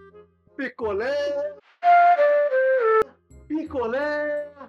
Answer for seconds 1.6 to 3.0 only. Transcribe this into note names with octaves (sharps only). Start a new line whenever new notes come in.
F5
D5
C5
A4